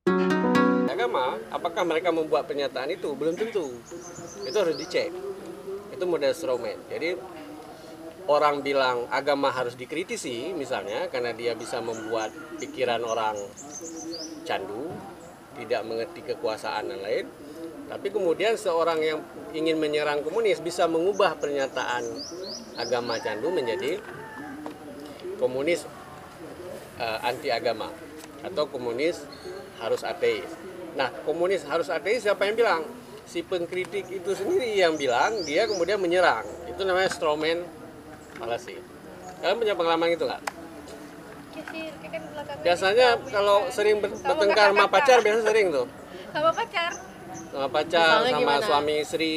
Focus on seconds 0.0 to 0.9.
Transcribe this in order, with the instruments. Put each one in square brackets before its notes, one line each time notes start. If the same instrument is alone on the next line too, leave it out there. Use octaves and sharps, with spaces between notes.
[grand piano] F#3 [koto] C#4
[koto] D#4
[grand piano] B3
[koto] C#4